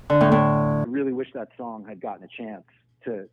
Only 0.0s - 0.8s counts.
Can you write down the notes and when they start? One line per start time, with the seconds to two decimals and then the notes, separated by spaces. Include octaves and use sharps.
0.10 D3
0.21 A2
0.32 A2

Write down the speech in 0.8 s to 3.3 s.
really wish that song had gotten a chance to,